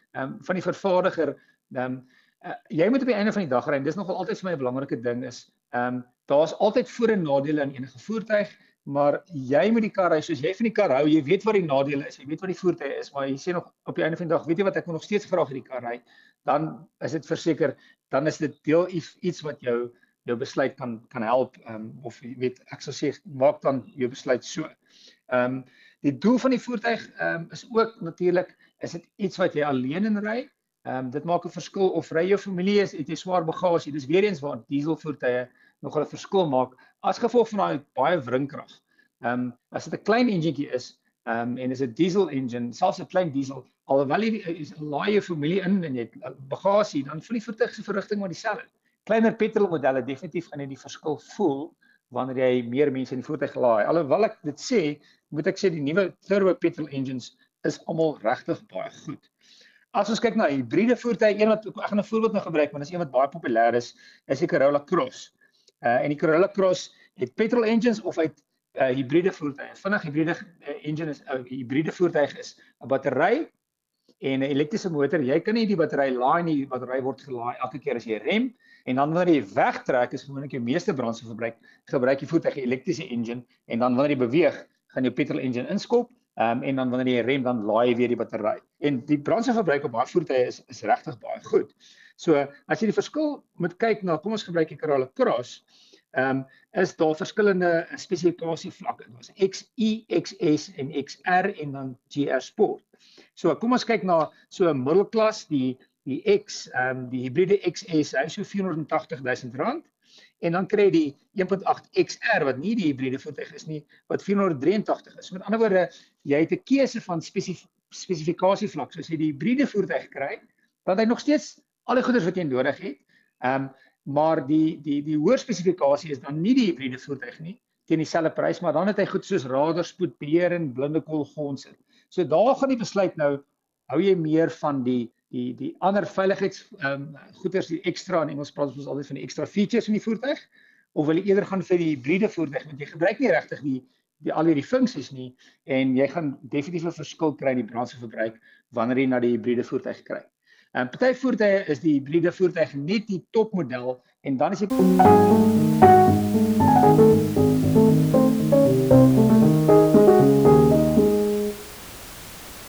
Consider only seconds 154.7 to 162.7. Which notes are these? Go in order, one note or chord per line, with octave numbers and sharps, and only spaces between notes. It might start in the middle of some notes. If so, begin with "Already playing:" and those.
Already playing: C4
F#3
F#5
G#2 G#4 G#5
A3
D#3
G#2 F#4 F#5
G#2
A3
G#1 A5
G#5
F#5
D#3 G#4 G#5
A3 A4
G#2
G#1 G#4
G#1
A3 A4
D#3
A3 C4 C5
D#3
C#4 C#5
C3
C2 C4 C5
A3
A3 A4
D#3
D#4 G#4
G#3
F#4
C#3
D#2 G#4
D#4
G#3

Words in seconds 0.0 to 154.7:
ehm um, van die vervaardiger, ehm um, uh, jy moet op die einde van die dag ry en dis nogal altyd vir my 'n belangrike ding is ehm um, daar's altyd voor en nadele aan enige voertuig maar jy moet die kar ry soos jy van die kar hou jy weet wat die nadele is jy weet wat die voertuig is maar jy sê nog op die einde van die dag weet jy wat ek nog steeds graag hierdie kar ry dan is dit verseker dan is dit deel iets wat jou jou besluit kan kan help um, of jy weet ek sou sê maak dan jou besluit so. Ehm um, die doel van die voertuig ehm um, is ook natuurlik is dit iets wat jy alleen in ry Ehm um, dit maak 'n verskil of ry jou familie is, het jy swaar bagasie. Dis weer eens waar dieselvoertuie nog 'n verskil maak as gevolg van daai baie wringkrag. Ehm um, as dit 'n klein enjintjie is, ehm um, en is 'n diesel engine, selfs 'n klein diesel, alhoewel jy is laai jou familie in en jy het uh, bagasie, dan voel die voertuig se verrigting maar dieselfde. Kleiner petrolmodelle definitief gaan jy die verskil voel wanneer jy meer mense in die voertuig laai. Alhoewel ek dit sê, moet ek sê die nuwe turbo petrol engines is almal regtig baie goed. As ons kyk na hibriede voertuie, een wat ek gaan 'n voorbeeld nou gebruik, want dit is een wat baie populêr is, is die Corolla Cross. Uh en die Corolla Cross het petrol engines of uit uh hibriede voertuie. Vinnig hibriede uh, engine is 'n uh, hibriede voertuig is 'n battery en 'n elektriese motor. Jy kan nie die battery laai nie, die battery word gelaai elke keer as jy rem en dan wanneer jy wegtrek is gewoonlik jou meeste brandstofverbruik, gebruik jy voertuig 'n elektriese engine en dan wanneer jy beweeg, gaan jou petrol engine inskop Ehm um, en dan wanneer jy rem dan laai jy weer die battery. En die brandstofverbruik op baie voertuie is is regtig baie goed. So as jy die verskil moet kyk na kom ons gebruik die Corolla Cross. Ehm um, is daar verskillende spesifikasie vlakke. Daar's XE, XS en XR en dan GR Sport. So kom ons kyk na so 'n middelklas die die X ehm um, die hybride XS hy so 480 000 rand en dan kry jy die 1.8 XR wat nie die hybride voertuig is nie wat 483 is. Met ander woorde, jy het 'n keuse van spesif spesifikasie vlak. So as jy die hybride voertuig kry, dan het hy nog steeds al die goeder wat jy nodig het Ehm um, maar die die die hoër spesifikasie is dan nie die hibriede voertuig nie teen dieselfde prys, maar dan het hy goed soos radarspoed, beheer en blinde kolgons. So daar gaan die besluit nou hou jy meer van die die die ander veiligheids ehm um, goeders die ekstra in Engels praat ons altyd van die ekstra features in die voertuig of wil jy eerder gaan vir die hibriede voertuig want jy gebruik nie regtig die die al hierdie funksies nie en jy gaan definitief 'n verskil kry in die brandstofverbruik wanneer jy na die hibriede voertuig. En ehm, party voertuie is die hibriede voertuig net die topmodel en dan is die